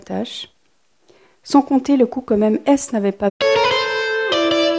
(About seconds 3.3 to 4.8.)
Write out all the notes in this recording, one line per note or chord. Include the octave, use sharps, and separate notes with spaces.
A4 C#5
A#4
B4
A4 C5
E4 D5
D5